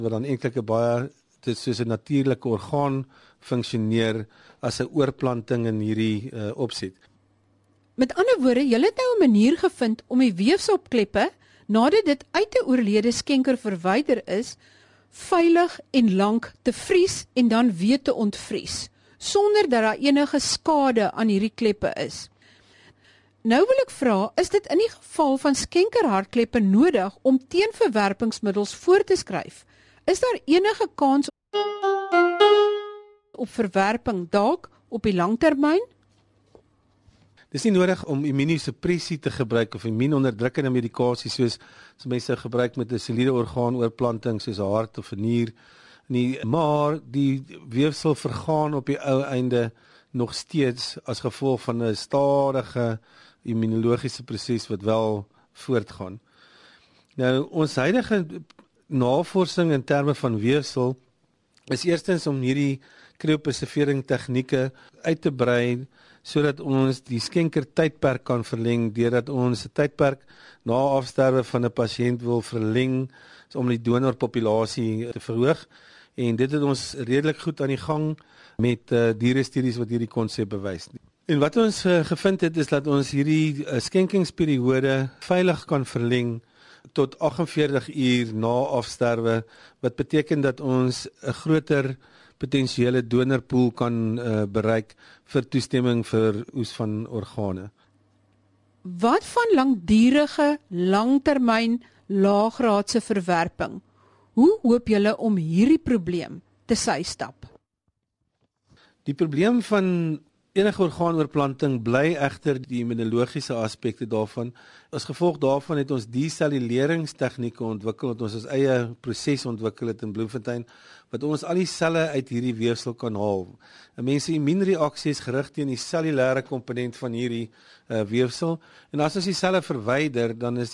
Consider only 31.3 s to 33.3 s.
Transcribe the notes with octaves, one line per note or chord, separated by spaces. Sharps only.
G#4
G4
F4
G#4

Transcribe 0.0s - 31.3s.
wat dan eintlik 'n baie dit soos 'n natuurlike orgaan funksioneer as 'n oorplanting in hierdie uh, opset. Met ander woorde, jy het nou 'n manier gevind om die weefselkleppe nadat dit uit 'n oorlede skenker verwyder is, veilig en lank te vries en dan weer te ontvries sonder dat daar enige skade aan hierdie kleppe is. Nou wil ek vra, is dit in die geval van skenkerhartkleppe nodig om teenverwerpingsmiddels voor te skryf? Is daar enige kans